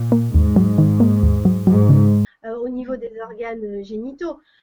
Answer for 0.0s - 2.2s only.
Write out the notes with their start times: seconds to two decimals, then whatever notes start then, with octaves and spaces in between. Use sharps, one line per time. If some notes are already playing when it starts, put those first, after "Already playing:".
Already playing: A#2
0.12 A#3
0.34 D#2 G#2
0.56 F#3
0.78 D#3
1.00 A#3
1.23 D#2
1.45 F#3
1.67 G#2 F#3
1.89 C#3